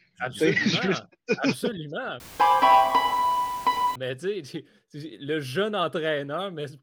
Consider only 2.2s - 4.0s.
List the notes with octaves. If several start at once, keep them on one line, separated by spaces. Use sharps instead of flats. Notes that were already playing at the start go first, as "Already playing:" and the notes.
C5 G#5 B5 D6
E5 G5 B5 C#6
B5
B5